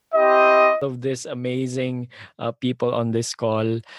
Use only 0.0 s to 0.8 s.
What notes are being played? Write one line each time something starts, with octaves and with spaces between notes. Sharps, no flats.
C4 E4 G4 D#5